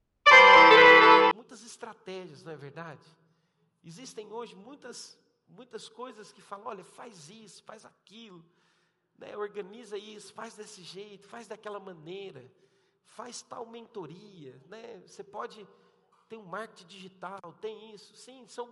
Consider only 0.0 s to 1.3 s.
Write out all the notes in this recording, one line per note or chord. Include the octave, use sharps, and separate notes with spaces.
D5
G2 C5
E3 C5
A4
G2 B4
G2 A4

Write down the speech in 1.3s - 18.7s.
muitas estratégias, não é verdade? Existem hoje muitas, muitas coisas que falam: olha, faz isso, faz aquilo, né? organiza isso, faz desse jeito, faz daquela maneira, faz tal mentoria. Né? Você pode ter um marketing digital, tem isso. Sim, são